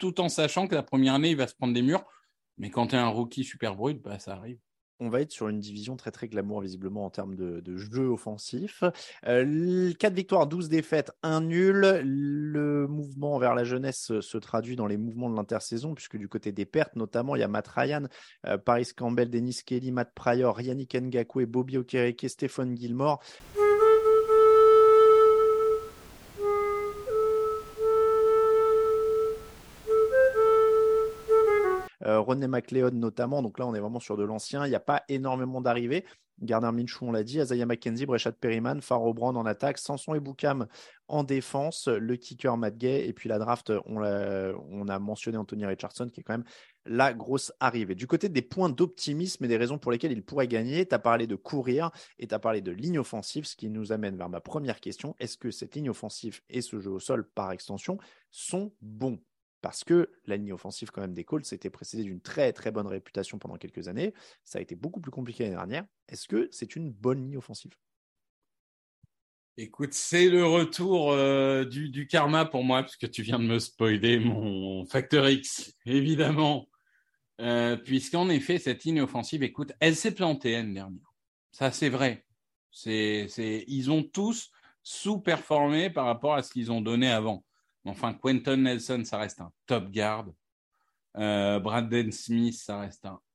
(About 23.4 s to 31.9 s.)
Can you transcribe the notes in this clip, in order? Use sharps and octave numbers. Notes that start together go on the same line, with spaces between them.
G#4
A4
A4
A4
G#4
C5
A4
A4
A4
C5
A4
A4
G#4
F#4